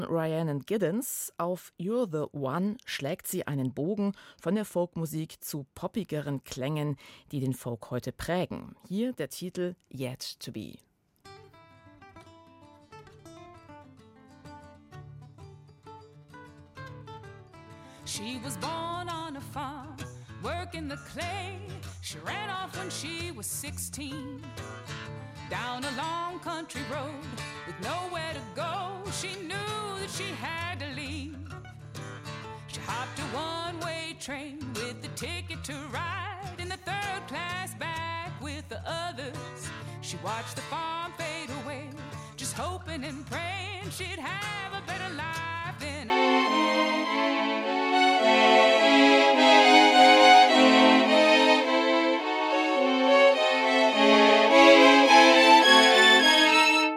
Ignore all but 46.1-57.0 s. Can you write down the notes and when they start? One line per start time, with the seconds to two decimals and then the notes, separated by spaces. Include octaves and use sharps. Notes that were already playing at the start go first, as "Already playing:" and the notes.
Already playing: C4 F#4 A4
46.21 C6
46.50 A3 C4 D#4
47.07 A3 C#4 E4 A4
47.64 C#4 F#4 A4
47.93 F#5
48.22 A3 C4 F#4 A4 E5
48.79 C#4 E4 G#4
49.36 C4 D#4 G#4 E5
49.65 F#5
49.93 C4 D#4 G#4 F#5
50.22 F#5
50.51 A3 C4 D#4 F#4 E5
51.08 C4 D#4 A4 D#5
51.65 C4 E4 A4 C5
52.22 D#4 F#4 A4
52.50 C#5
52.79 C4 F#4 A4
53.08 C#5
53.36 C4 F#4 A4 D#5
53.65 E5
53.94 A3 C#4 G#4 D#5
54.51 C#4 E4 G#4 C#5
54.79 C5
55.08 C4 E4 A4 G#5
55.37 A5
55.65 A3 C4 F#4 A4 G#6
55.94 A6
56.22 D#4 A4 G#6
56.51 E6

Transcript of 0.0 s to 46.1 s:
Rhiannon Giddens. Auf You're the One schlägt sie einen Bogen von der Folkmusik zu poppigeren Klängen, die den Folk heute prägen. Hier der Titel Yet to Be. She was born on a farm, working the clay. She ran off when she was 16. Down a long country road with nowhere to go, she knew that she had to leave. She hopped a one way train with the ticket to ride in the third class back with the others. She watched the farm fade away, just hoping and praying she'd have a better life than